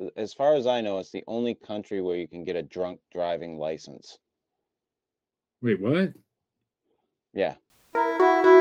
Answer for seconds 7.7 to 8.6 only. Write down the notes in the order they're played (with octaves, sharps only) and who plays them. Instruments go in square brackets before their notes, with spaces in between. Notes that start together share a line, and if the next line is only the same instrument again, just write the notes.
[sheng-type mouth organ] E4 [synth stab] A#4
[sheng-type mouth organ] E4 [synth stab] F#4
[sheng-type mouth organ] E4 [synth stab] F#4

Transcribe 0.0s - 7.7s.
as far as I know, it's the only country where you can get a drunk driving license. Wait, what? Yeah.